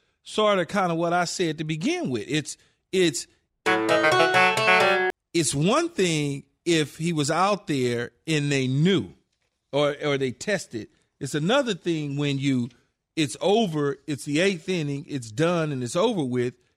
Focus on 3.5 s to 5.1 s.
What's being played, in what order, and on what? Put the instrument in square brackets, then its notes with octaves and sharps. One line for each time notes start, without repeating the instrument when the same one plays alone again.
[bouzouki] A2 [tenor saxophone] F#3
[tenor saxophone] E3 [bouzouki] D#4
[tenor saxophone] D#3
[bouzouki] F#4
[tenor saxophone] E3
[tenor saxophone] F#3 [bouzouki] A3
[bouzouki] A3
[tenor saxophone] F#3
[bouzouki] F#3 [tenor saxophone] G3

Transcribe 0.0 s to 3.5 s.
sort of kind of what I said to begin with. It's it's